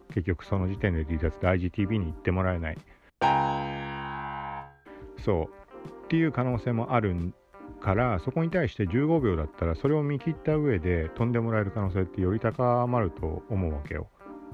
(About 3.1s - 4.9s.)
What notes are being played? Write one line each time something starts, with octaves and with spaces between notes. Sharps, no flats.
C#2 G5 G#5 A#5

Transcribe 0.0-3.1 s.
結局その時点で離脱で IGTV に行ってもらえない。